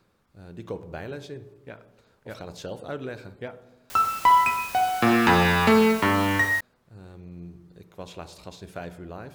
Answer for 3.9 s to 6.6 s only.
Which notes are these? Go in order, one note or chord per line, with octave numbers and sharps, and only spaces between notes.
E6
B5
D#7
F#5
A#2
F2
A3
G2
A#6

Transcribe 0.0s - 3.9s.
Uh, die kopen bijles in. Ja. Of gaan het zelf uitleggen.